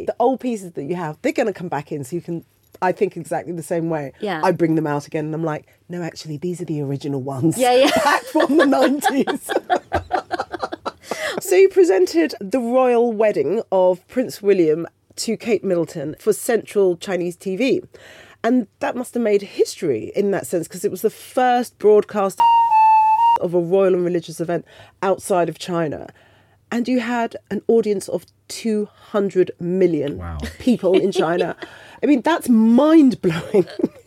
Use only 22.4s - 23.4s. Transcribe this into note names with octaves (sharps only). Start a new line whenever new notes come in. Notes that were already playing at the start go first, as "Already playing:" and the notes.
Already playing: A#5
A5
A#5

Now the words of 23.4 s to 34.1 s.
of a royal and religious event outside of China. And you had an audience of 200 million Wow. people in China. I mean, that's mind blowing.